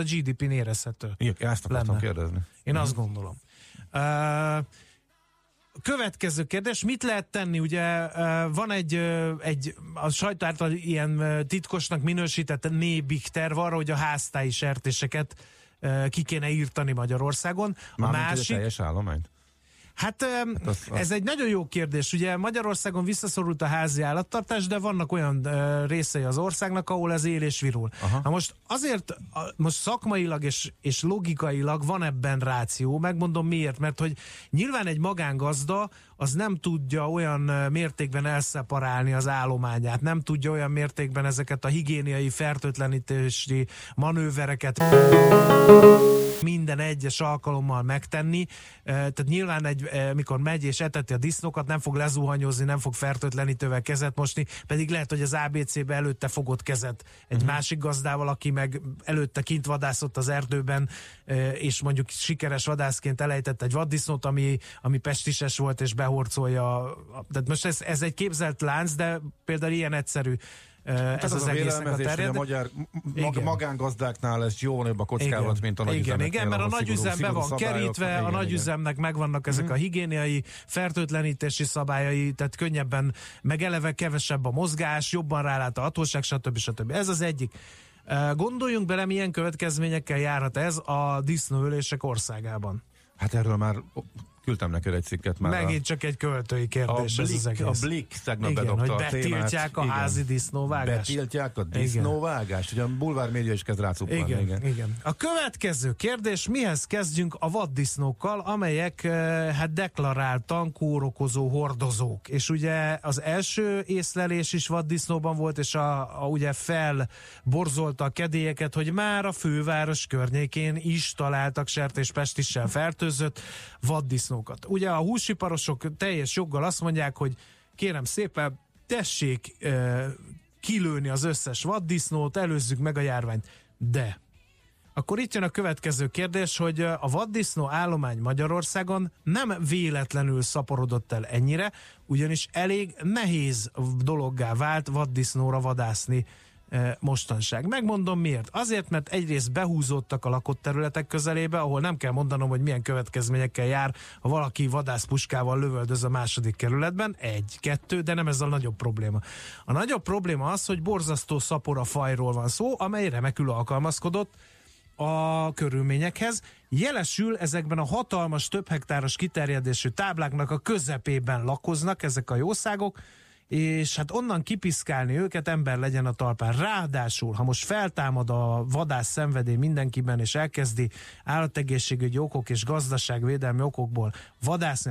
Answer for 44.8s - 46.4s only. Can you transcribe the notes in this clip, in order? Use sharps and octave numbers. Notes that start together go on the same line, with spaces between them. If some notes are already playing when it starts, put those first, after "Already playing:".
Already playing: E3
C#3
E3
G#3
C#4
G#3
G#3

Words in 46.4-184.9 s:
minden egyes alkalommal megtenni. Tehát nyilván egy, mikor megy és eteti a disznókat, nem fog lezuhanyozni, nem fog fertőtlenítővel kezet mosni, pedig lehet, hogy az ABC-be előtte fogott kezet egy uh-huh. másik gazdával, aki meg előtte kint vadászott az erdőben, és mondjuk sikeres vadászként elejtett egy vaddisznót, ami, ami pestises volt, és behorcolja. Tehát most ez, ez egy képzelt lánc, de például ilyen egyszerű Hát ez az, az a egésznek a terjed. a magyar mag, magángazdáknál ez jó nagyobb a kockázat, mint a nagyüzemek. Igen, igen, mert a nagyüzem be van kerítve, igen, a nagyüzemnek megvannak ezek uh-huh. a higiéniai, fertőtlenítési szabályai, tehát könnyebben, meg eleve kevesebb a mozgás, jobban rálát a hatóság, stb. stb. Ez az egyik. Gondoljunk bele, milyen következményekkel járhat ez a disznóölések országában. Hát erről már Küldtem neked egy cikket már. Megint a, csak egy költői kérdés a Blik, ez az egész. A Blik tegnap Igen, bedobta hogy betiltják a, a házi disznóvágást. Betiltják a disznóvágást. Ugye a bulvár média is kezd rácupálni. Igen, igen. igen. A következő kérdés, mihez kezdjünk a vaddisznókkal, amelyek eh, hát deklaráltan kórokozó hordozók. És ugye az első észlelés is vaddisznóban volt, és a, a ugye felborzolta a kedélyeket, hogy már a főváros környékén is találtak sertéspestissel fertőzött vaddisznókat vaddisznókat. Ugye a húsiparosok teljes joggal azt mondják, hogy kérem szépen, tessék e, kilőni az összes vaddisznót, előzzük meg a járványt. De akkor itt jön a következő kérdés, hogy a vaddisznó állomány Magyarországon nem véletlenül szaporodott el ennyire, ugyanis elég nehéz dologgá vált vaddisznóra vadászni mostanság. Megmondom miért. Azért, mert egyrészt behúzódtak a lakott területek közelébe, ahol nem kell mondanom, hogy milyen következményekkel jár, ha valaki vadászpuskával lövöldöz a második kerületben. Egy, kettő, de nem ez a nagyobb probléma. A nagyobb probléma az, hogy borzasztó szapora fajról van szó, amely remekül alkalmazkodott a körülményekhez. Jelesül ezekben a hatalmas, több hektáros kiterjedésű tábláknak a közepében lakoznak ezek a jószágok, és hát onnan kipiszkálni őket, ember legyen a talpán. Ráadásul, ha most feltámad a vadász szenvedély mindenkiben, és elkezdi állategészségügyi okok és gazdaságvédelmi okokból vadászni